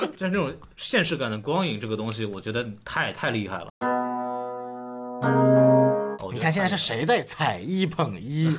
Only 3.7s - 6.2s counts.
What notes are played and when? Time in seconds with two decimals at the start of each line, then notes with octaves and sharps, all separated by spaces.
3.81 B2 B3
5.22 C3 G#3 A#3 D#4
5.56 C#3